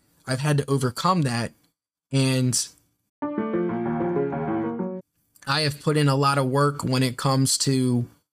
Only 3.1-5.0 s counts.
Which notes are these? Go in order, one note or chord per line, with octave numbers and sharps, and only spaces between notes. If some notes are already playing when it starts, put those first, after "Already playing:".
D4
A3
F3
A#2
D#2
F3
C#3
D#2
A2
A#3
F#3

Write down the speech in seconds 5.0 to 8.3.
I have put in a lot of work when it comes to